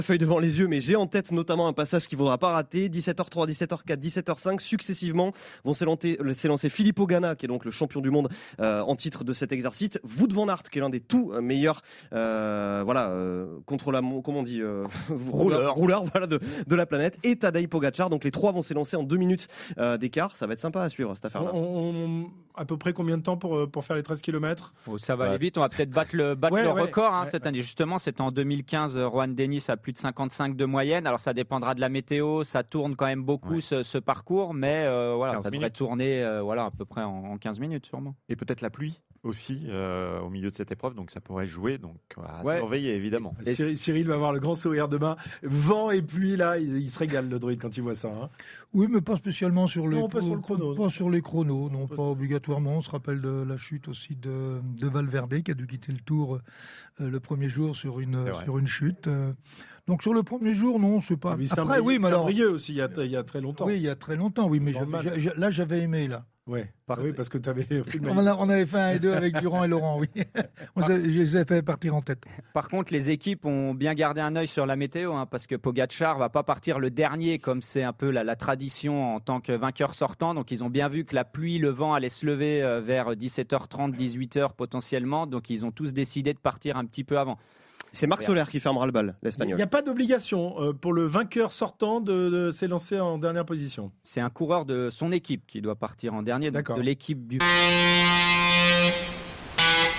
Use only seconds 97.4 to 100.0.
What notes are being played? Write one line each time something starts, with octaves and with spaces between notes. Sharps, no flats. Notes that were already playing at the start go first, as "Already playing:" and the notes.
Already playing: F3
E3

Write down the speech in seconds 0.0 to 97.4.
feuille devant les yeux, mais j'ai en tête notamment un passage qu'il faudra pas rater. 17h3, 17h4, 17h5, successivement, vont s'élancer s'élancer Filippo Ganna, qui est donc le champion du monde euh, en titre de cet exercice. Wout van Aert, qui est l'un des tout euh, meilleurs, euh, voilà, euh, contre la, comment on dit, euh, rouleur, rouleur, voilà, de, de la planète. Et Tadej Pogacar. Donc les trois vont s'élancer en deux minutes euh, d'écart. Ça va être sympa à suivre cette affaire-là. On- on- à peu près combien de temps pour, euh, pour faire les 13 km Oh, ça va aller vite, on va peut-être battre le, battre Ouais, le ouais, record hein, ouais, cette année. Justement, c'était en 2015, euh, Juan Denis a plus de 55 de moyenne. Alors ça dépendra de la météo, ça tourne quand même beaucoup ce, ce parcours, mais euh, voilà, 15 ça devrait minutes. tourner euh, voilà, à peu près en, en 15 minutes sûrement. Et peut-être la pluie? Aussi euh, au milieu de cette épreuve, donc ça pourrait jouer. Donc à Ouais. surveiller évidemment. Cyril, Cyril va avoir le grand sourire demain. Vent et pluie, là, il, il se régale, le druide, quand il voit ça. hein. Oui, mais pas spécialement sur le. Non, pas sur le chrono, Pas sur les chronos, non, pas obligatoirement. On se rappelle de la chute aussi de, de Valverde qui a dû quitter le Tour euh, le premier jour sur une sur une chute. euh. donc sur le premier jour, non, c'est pas. Mais Après, oui, mais alors. Aussi, il y, a, il y a très longtemps. Oui, il y a très longtemps, oui, mais là j'avais aimé là. Ouais. Ah oui, parce que tu avais pris le On, a- on avait fait un et deux avec Durand et Laurent, oui. On s'est- je les ai fait partir en tête. Par contre, les équipes ont bien gardé un œil sur la météo, hein, parce que Pogacar va pas partir le dernier, comme c'est un peu la, la tradition en tant que vainqueur sortant. Donc, ils ont bien vu que la pluie, le vent allait se lever euh, vers 17h30, 18h potentiellement. Donc, ils ont tous décidé de partir un petit peu avant. C'est Marc Soler qui fermera le bal, Il l'espagnol. n'y a pas d'obligation euh, pour le vainqueur sortant de, de s'élancer en dernière position. C'est un coureur de son équipe qui doit partir en dernier, donc de l'équipe du